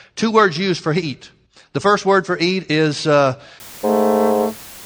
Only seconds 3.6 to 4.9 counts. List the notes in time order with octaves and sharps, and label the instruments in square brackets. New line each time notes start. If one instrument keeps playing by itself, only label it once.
[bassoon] G#2 [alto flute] A3